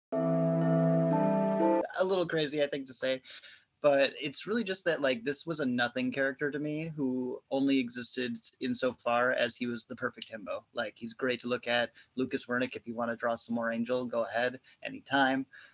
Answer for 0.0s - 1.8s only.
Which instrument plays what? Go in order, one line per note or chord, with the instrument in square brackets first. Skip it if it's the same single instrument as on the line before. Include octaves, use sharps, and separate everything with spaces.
[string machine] E3 [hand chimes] C4 A4 E5
[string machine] E3 [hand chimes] C4 A4 E5
[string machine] G3 [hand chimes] D4 A4 E5 A5
[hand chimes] E4 A4 C5 A5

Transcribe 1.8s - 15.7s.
a little crazy, I think, to say. But it's really just that like this was a nothing character to me who only existed insofar as he was the perfect himbo. Like he's great to look at. Lucas Werneck, if you want to draw some more Angel, go ahead anytime.